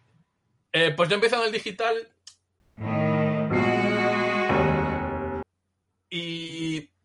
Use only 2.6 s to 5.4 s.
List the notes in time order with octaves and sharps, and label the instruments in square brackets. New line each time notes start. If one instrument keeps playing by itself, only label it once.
[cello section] A2 D#3
[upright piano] A#1 B2 C7 [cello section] G#3 F#4
[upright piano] F1 D#2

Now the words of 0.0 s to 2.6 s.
Eh, pues yo empiezo en el digital